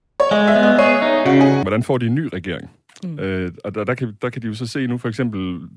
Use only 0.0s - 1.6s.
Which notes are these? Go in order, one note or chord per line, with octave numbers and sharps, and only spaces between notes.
C#5
G#3 D#5
E5
B3
D#5
G#4 C#5
D#4
C#3 F#4
G#4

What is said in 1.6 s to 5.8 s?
Hvordan får de en ny regering? Mm. Øh, og der, der, kan, der kan de jo så se nu, for eksempel,